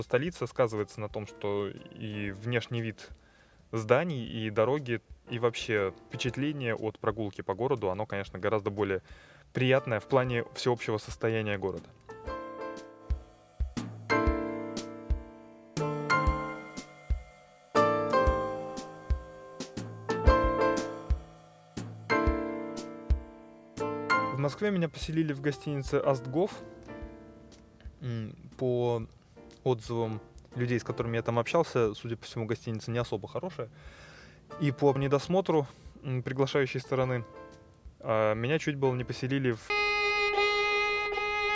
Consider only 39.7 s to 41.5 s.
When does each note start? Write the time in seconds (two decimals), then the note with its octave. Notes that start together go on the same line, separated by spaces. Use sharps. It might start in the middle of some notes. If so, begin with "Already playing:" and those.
Already playing: G#4
40.35 G#4
41.14 G#4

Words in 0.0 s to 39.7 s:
столица, сказывается на том, что и внешний вид зданий, и дороги, и вообще впечатление от прогулки по городу, оно, конечно, гораздо более приятное в плане всеобщего состояния города. В Москве меня поселили в гостинице Астгов. По отзывам людей, с которыми я там общался, судя по всему, гостиница не особо хорошая. И по недосмотру приглашающей стороны а, меня чуть было не поселили